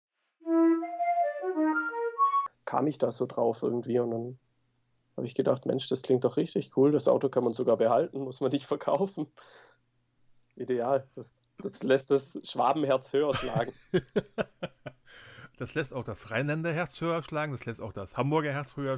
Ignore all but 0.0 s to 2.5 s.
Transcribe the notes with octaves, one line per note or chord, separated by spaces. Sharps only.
E4
F5
F5
D5
F#4
D#4
F6
A#4
C#6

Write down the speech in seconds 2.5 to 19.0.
kam ich da so drauf irgendwie und dann habe ich gedacht, Mensch, das klingt doch richtig cool. Das Auto kann man sogar behalten, muss man nicht verkaufen. Ideal. Das, das lässt das Schwabenherz höher schlagen. Das lässt auch das Rheinländer Herz höher schlagen, das lässt auch das Hamburger Herz höher